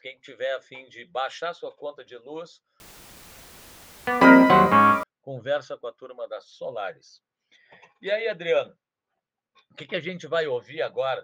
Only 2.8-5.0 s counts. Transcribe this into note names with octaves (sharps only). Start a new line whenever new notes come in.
B3 D6
F3 G3 A#3 C4 A#4 D#5 B5
D#2 F#3 G3 C5 F#5
G#2 C#4 D6